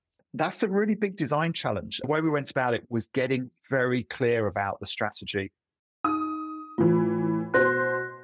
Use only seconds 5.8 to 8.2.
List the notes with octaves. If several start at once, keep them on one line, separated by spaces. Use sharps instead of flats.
D#4 D#6
A2 E3 F4
B2 C5 C6 F#6 A#6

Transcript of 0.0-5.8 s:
That's a really big design challenge. The way we went about it was getting very clear about the strategy,